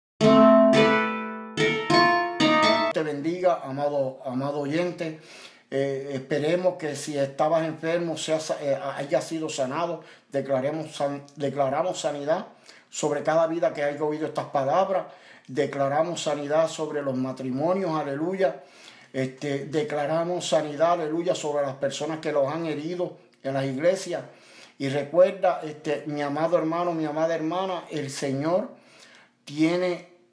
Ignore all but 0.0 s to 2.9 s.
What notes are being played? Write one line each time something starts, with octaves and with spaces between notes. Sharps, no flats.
A3 C4
G4 A4 B4 D5
A4 A#4
F4 C#6
D#4 D5 A#5
E5 A5 C#6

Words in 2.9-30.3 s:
te bendiga, amado, amado oyente. Eh, esperemos que si estabas enfermo eh, haya sido sanado. Declaremos, declaramos sanidad sobre cada vida que haya oído estas palabras. Declaramos sanidad sobre los matrimonios, aleluya. Este, declaramos sanidad, aleluya, sobre las personas que los han herido en las iglesias. Y recuerda, este, mi amado hermano, mi amada hermana, el Señor tiene,